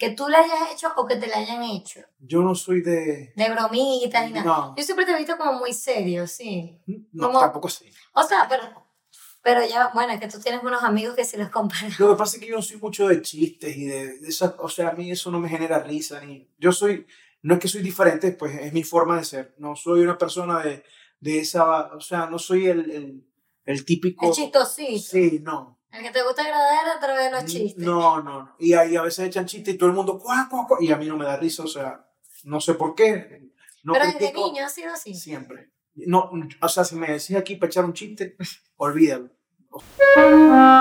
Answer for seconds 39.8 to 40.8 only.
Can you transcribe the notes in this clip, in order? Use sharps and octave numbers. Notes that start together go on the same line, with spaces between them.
C#5
D#4
C4